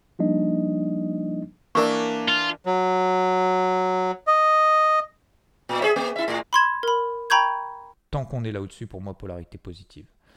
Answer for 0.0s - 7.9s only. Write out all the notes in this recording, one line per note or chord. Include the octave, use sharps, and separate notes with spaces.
F3 G3 A#3 D4 D#4 D#5
E3 A#3 D4 A#4 C#6
F4
F#3
D#5
A#2
G#4 C5 E5
A#3
E4 E5
A2
B5 C6 G#6 E7
A#4 B5
G5 A#5 B5 C#6 G6 G#6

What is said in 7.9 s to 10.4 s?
Tant qu'on est là au-dessus, pour moi, polarité positive.